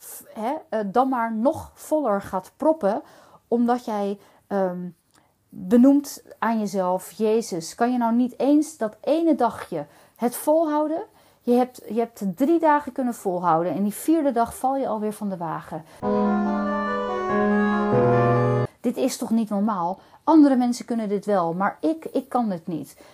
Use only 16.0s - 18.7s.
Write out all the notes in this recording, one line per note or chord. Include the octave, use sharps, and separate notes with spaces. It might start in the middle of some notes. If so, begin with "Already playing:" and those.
G#3 B3
F4
D4
D5
B4
F#4
G#3 C#5
G#4
F4
B2 B3 F4
D5
G#4